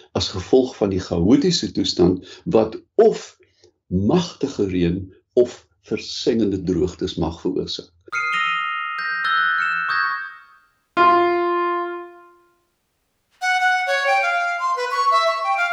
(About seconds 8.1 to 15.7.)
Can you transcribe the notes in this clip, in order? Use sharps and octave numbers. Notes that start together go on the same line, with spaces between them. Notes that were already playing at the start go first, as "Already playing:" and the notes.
D#6 F6 C7 C#7 D#7
D#6 E6 A#6 D#7 F7 G7
G6 A#6
E6 F#6 A6 G7
F6 C#7 E7
C#6 D#6 G6 G#6 A#6
F4
F#5
F#5
C#5
G5
F5
C6
B4
C#6
E5
C#6
G5
F5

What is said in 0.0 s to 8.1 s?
as gevolg van die chaotiese toestand wat of magtige reën of versengende droogtes mag veroorsaak.